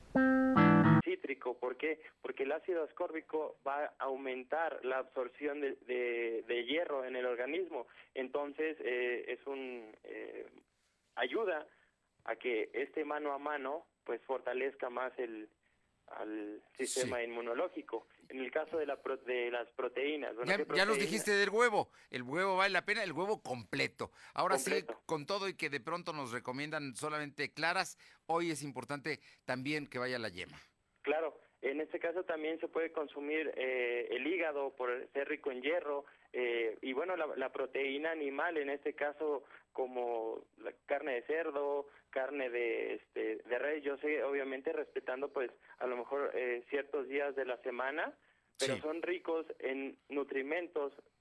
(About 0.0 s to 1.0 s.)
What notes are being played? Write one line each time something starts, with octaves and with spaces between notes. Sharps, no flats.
C4
G#2 E3 D4
A2 D#3 E3